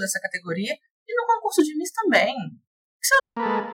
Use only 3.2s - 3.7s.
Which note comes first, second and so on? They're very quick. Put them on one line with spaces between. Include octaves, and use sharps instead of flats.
A#3 B4 A4 G#3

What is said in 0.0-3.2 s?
dessa categoria, e no concurso de Miss também. Se eu